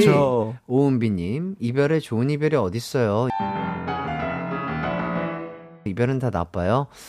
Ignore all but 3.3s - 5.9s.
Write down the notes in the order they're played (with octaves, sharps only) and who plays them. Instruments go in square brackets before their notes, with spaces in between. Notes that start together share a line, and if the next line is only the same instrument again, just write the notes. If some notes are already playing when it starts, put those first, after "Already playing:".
Already playing: [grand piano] G5 A5
G2
F1
F1
C#3 F#5 G#5
D#2 F5
F1 E5 F#5
F1
C#3
D#2
A#1 E5 F#5
A#1
E3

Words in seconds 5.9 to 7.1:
이별은 다 나빠요.